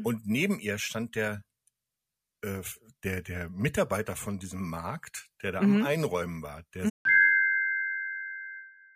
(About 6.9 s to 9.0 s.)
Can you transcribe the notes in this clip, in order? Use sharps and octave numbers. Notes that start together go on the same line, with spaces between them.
G6 G#6 C7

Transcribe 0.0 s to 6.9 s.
Und neben ihr stand der äh, der, der Mitarbeiter von diesem Markt, der da mhm. am Einräumen war, der mhm.